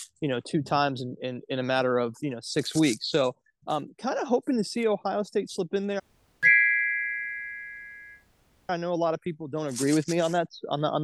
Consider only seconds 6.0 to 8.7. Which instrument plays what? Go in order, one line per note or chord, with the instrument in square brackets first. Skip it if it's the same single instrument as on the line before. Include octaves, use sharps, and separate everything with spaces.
[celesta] G#6 B6 C7 D7